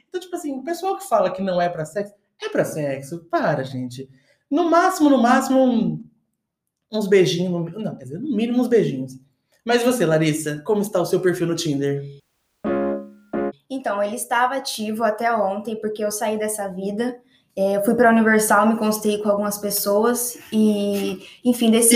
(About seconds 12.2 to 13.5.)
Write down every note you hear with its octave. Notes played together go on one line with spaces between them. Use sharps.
G#3 C#4 F4
G#3 C#4 F4